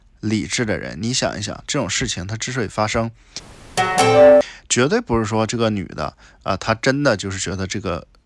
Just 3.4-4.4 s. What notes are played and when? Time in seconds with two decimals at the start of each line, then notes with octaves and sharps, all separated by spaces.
3.77 F#3
3.98 A#2 C4 A4 G5
4.15 D5